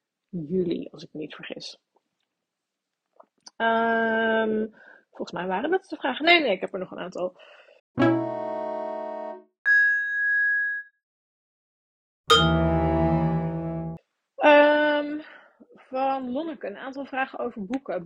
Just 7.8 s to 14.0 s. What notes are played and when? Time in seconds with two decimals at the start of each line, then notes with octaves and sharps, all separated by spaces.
7.97 B2 A3 C#4 D#4 E4 F#4
9.66 G#6
12.30 D#2 E3 A#4 D#6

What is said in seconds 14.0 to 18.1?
Um, van Lonneke een aantal vragen over boeken.